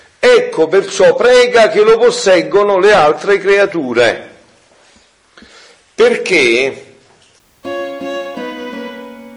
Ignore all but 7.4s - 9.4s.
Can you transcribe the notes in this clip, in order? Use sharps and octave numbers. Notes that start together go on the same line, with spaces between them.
C#4 F4 C#5
C#4 F4 C#5
B3 D#4 B4
A#3 C#4